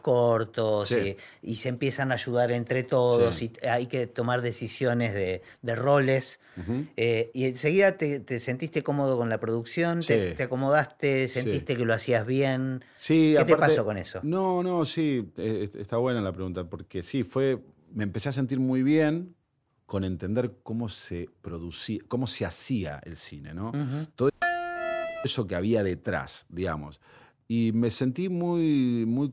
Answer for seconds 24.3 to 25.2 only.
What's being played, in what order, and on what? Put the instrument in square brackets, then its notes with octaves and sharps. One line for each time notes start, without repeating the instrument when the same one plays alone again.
[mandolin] F4
[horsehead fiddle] E5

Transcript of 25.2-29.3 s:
eso que había detrás, digamos. Y me sentí muy, muy